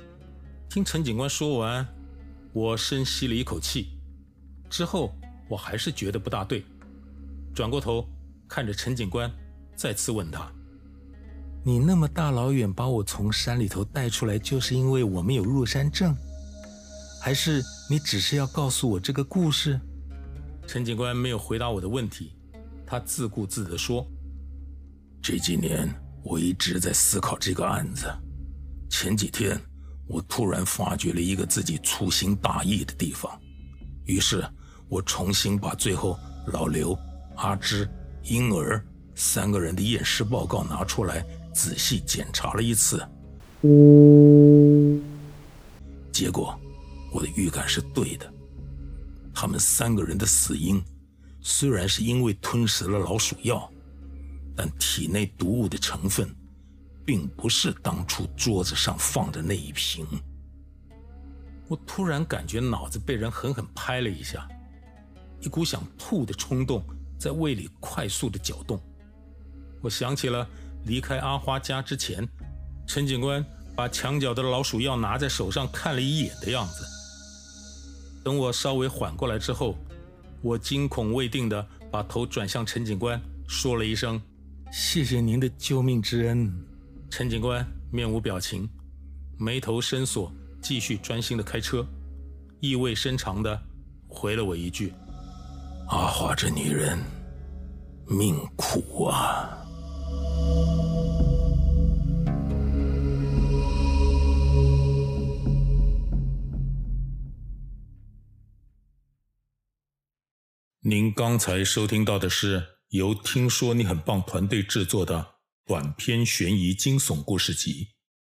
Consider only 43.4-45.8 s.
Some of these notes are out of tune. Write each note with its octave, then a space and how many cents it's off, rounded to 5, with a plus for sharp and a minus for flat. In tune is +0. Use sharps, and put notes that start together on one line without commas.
D3 -5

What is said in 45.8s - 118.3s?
结果我的预感是对的。他们三个人的死因虽然是因为吞食了老鼠药，但体内毒物的成分并不是当初桌子上放的那一瓶。我突然感觉脑子被人狠狠拍了一下，一股想吐的冲动在胃里快速的搅动。我想起了离开阿花家之前，陈警官把墙角的老鼠药拿在手上看了一眼的样子。等我稍微缓过来之后，我惊恐未定地把头转向陈警官，说了一声：“谢谢您的救命之恩。”陈警官面无表情，眉头深锁。继续专心的开车，意味深长的回了我一句：“阿花这女人命苦啊。”您刚才收听到的是由听说你很棒团队制作的短篇悬疑惊悚故事集，